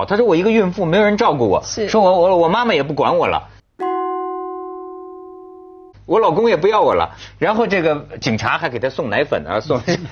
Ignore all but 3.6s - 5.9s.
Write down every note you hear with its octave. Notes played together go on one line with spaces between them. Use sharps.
E4 F#4 F#5 C6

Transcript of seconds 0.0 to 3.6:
他说我一个孕妇，没有人照顾我，是说我我我妈妈也不管我了。